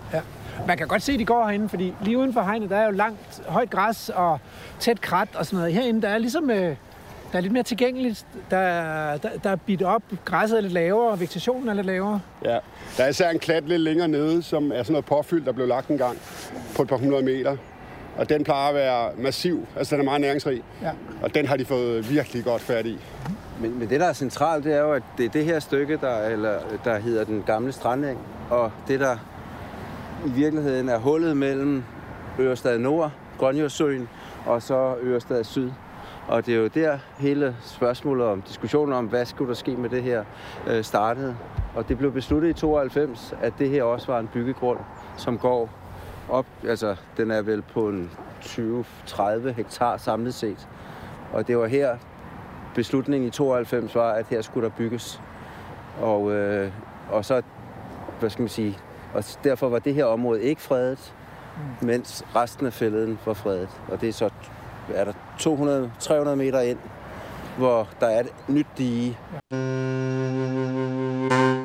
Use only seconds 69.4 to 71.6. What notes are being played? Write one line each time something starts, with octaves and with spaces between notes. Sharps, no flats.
C3
C3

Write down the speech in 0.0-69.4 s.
Ja. Man kan godt se, at de går herinde, fordi lige uden for hegnet, der er jo langt, højt græs og tæt krat og sådan noget. Herinde, der er ligesom... Øh, der er lidt mere tilgængeligt. Der, er- der, der er bidt op. Græsset er lidt lavere, vegetationen er lidt lavere. Ja. Der er især en klat lidt længere nede, som er sådan noget påfyldt, der blev lagt en gang på et par hundrede meter. Og den plejer at være massiv, altså den er meget næringsrig. Ja. Og den har de fået virkelig godt fat i. Men, men det, der er centralt, det er jo, at det er det her stykke, der, eller, der hedder den gamle strandeng, og det, der i virkeligheden er hullet mellem Ørestad Nord, Grønjørdsøen, og så Ørestad Syd. Og det er jo der hele spørgsmålet om, diskussionen om, hvad skulle der ske med det her, øh, startede. Og det blev besluttet i 92, at det her også var en byggegrund, som går op, altså den er vel på en 20-30 hektar samlet set. Og det var her, beslutningen i 92 var, at her skulle der bygges. Og, øh, og så, hvad skal man sige, og derfor var det her område ikke fredet, mm. mens resten af fælleden var fredet. Og det er så, er der 200-300 meter ind, hvor der er et nyt dige, ja.